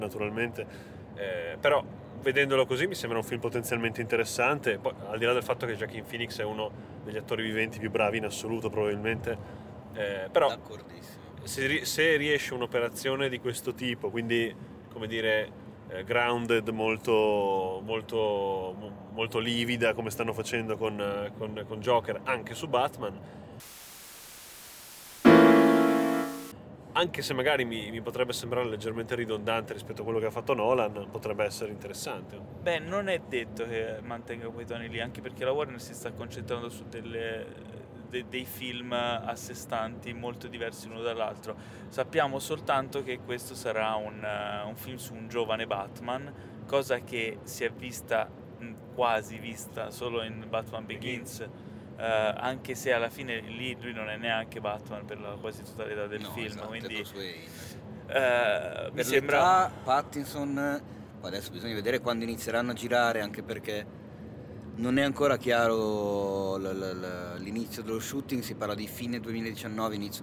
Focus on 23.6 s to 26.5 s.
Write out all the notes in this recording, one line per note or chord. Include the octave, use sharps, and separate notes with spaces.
E3 A3 A#3 C#4 E4 F4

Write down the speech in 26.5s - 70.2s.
anche se magari mi, mi potrebbe sembrare leggermente ridondante rispetto a quello che ha fatto Nolan, potrebbe essere interessante. Beh, non è detto che mantenga quei toni lì, anche perché la Warner si sta concentrando su delle- de- dei film a sé stanti molto diversi l'uno dall'altro. Sappiamo soltanto che questo sarà un, eh, un film su un giovane Batman, cosa che si è vista, quasi vista, solo in Batman Begins. Eh, anche se alla fine lì lui non è neanche Batman per la quasi totalità del No, film, esatto, quindi eh, mi sembra Pattinson, adesso bisogna vedere quando inizieranno a girare, anche perché non è ancora chiaro l- l- l'inizio dello shooting, si parla di fine 2019, inizio